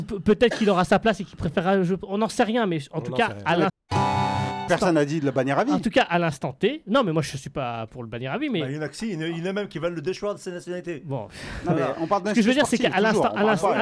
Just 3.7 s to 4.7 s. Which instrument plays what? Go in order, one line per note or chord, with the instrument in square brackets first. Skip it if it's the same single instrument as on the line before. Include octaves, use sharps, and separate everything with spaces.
[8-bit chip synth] G2 C3 [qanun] G3 B5 [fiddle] F#5 A5 [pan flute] G#5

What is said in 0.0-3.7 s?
pe- peut-être qu'il aura sa place et qu'il préférera jouer. On n'en sait rien, mais en On tout cas, à Mais l'instant.